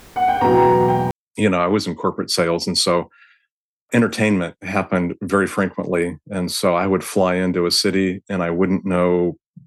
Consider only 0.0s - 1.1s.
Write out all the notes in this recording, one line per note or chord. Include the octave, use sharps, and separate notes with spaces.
F#5
G5
E2 B2 F#3 A#5
G5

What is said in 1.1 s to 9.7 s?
you know, I was in corporate sales, and so entertainment happened very frequently. And so I would fly into a city and I wouldn't know